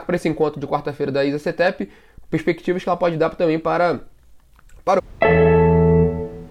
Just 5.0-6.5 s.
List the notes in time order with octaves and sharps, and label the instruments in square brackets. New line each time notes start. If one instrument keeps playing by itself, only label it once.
[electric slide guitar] E2 A4 C#5 E5